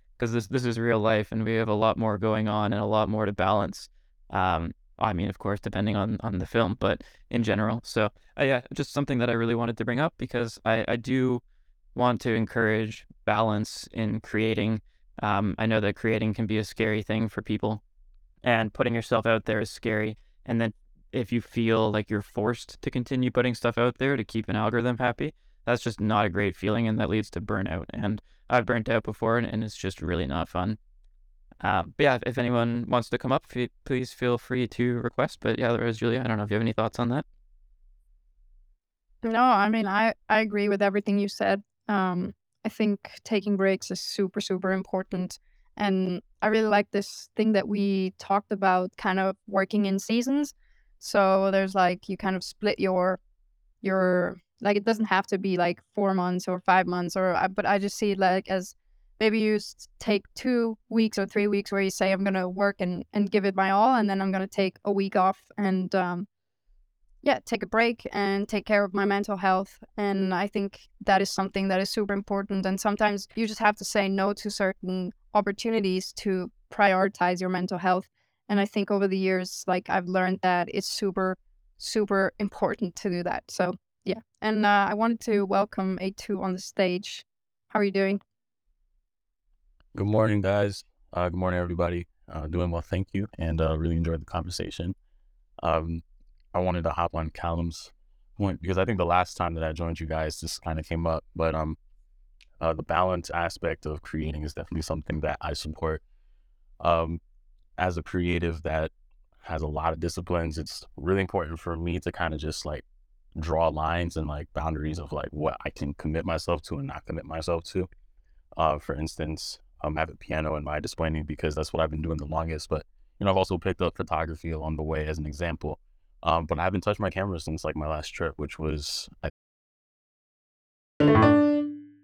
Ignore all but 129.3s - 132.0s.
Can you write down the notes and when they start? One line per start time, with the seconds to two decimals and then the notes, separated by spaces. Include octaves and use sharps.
131.00 D3
131.08 A3
131.15 A2
131.22 D4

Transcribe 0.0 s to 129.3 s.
because this this is real life and we have a lot more going on and a lot more to balance. Um, I mean, of course, depending on on the film, but in general. So uh, yeah, just something that I really wanted to bring up because I I do want to encourage balance in creating. Um, I know that creating can be a scary thing for people, and putting yourself out there is scary. And then if you feel like you're forced to continue putting stuff out there to keep an algorithm happy, that's just not a great feeling and that leads to burnout. And I've burnt out before and, and it's just really not fun. Uh, but yeah, if anyone wants to come up, please feel free to request. But yeah, there is Giulia. I don't know if you have any thoughts on that. No, I mean, I, I agree with everything you said. Um, I think taking breaks is super, super important. And I really like this thing that we talked about kind of working in seasons. So there's like you kind of split your your like it doesn't have to be like four months or five months or uh, but I just see it like as maybe you take two weeks or three weeks where you say I'm gonna work and and give it my all and then I'm gonna take a week off and um, yeah take a break and take care of my mental health and I think that is something that is super important and sometimes you just have to say no to certain opportunities to prioritize your mental health and I think over the years, like I've learned that it's super, super important to do that. So. And uh, I wanted to welcome AJ on the stage. How are you doing? Good morning, guys. Uh, good morning, everybody. Uh, doing well, thank you, and uh, really enjoyed the conversation. Um, I wanted to hop on Callum's point because I think the last time that I joined you guys, this kind of came up. But um, uh, the balance aspect of creating is definitely something that I support. Um, as a creative that has a lot of disciplines, it's really important for me to kind of just like draw lines and like boundaries of like what I can commit myself to and not commit myself to. Uh, for instance, um, have a piano in my display because that's what I've been doing the longest. But you know, I've also picked up photography along the way as an example. Um, but I haven't touched my camera since like my last trip, which was I